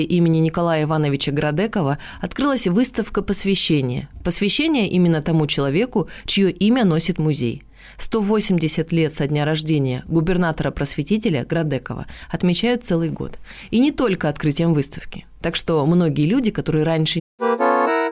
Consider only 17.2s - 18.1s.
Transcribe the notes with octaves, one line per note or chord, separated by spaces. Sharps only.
A#3 G4 B4
B3 C#4 F4 A4 C#5
E4 A#4 F#5 E6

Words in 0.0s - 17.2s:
имени Николая Ивановича Градекова открылась выставка посвящения. Посвящение именно тому человеку, чье имя носит музей. 180 лет со дня рождения губернатора-просветителя Градекова отмечают целый год. И не только открытием выставки. Так что многие люди, которые раньше